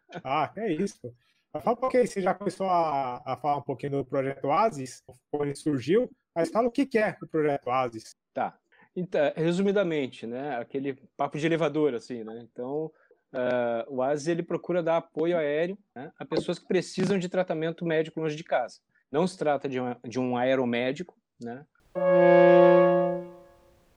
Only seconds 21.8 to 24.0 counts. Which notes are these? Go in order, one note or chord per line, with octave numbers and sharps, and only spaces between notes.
F3 C#5